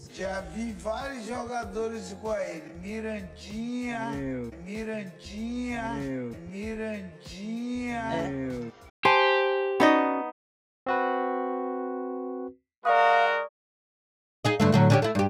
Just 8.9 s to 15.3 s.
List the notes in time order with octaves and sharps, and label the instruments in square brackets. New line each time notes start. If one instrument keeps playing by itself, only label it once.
[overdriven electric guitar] G4 [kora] C5 [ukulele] G#5 A5 B5
[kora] B3 D#4 D#5 [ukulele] C#4 F#4 D5
[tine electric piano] C4 F#4 B4
[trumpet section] G#3 F#4 A#4 [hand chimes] D5 C#6 D#6 [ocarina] F5
[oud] D#4 G#4 D#5
G2 D3 A3
A2 D3 F#3
D3 C#4 G4
A3 E4
G2 G4